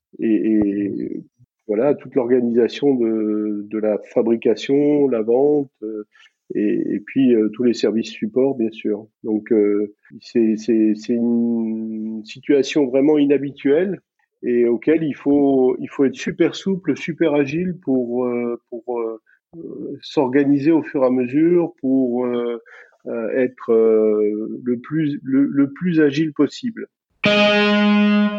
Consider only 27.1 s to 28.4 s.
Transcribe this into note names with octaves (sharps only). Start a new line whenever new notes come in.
G#3 D#5